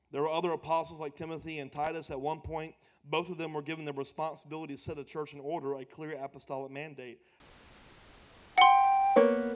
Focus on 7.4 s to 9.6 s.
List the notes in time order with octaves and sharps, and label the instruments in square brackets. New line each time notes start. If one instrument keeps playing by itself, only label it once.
[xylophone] F#5 C6 [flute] G5
[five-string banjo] A#3 B3 C#5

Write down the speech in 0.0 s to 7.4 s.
There were other apostles like Timothy and Titus at one point. Both of them were given the responsibility to set a church in order, a clear apostolic mandate.